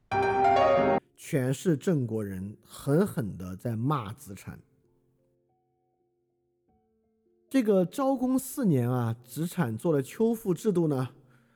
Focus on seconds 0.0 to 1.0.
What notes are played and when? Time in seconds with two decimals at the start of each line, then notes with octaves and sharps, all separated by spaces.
0.11 C2 C3 G3 G5
0.23 G5
0.44 F5
0.56 C#5
0.61 D#5
0.77 C3 D#3 G#3